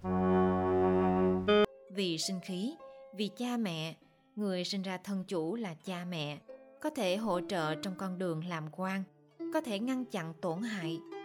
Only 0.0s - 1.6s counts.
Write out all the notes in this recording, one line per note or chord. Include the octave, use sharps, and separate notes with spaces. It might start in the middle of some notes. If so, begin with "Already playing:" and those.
F#2 F#3
G#3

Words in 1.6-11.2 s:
Vì sinh khí, vì cha mẹ, người sinh ra thân chủ là cha mẹ, có thể hỗ trợ trong con đường làm quan, có thể ngăn chặn tổn hại.